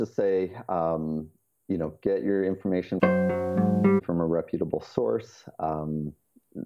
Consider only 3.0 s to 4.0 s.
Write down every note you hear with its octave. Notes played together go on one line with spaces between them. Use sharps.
F#2 C5
F#3
G#2
G3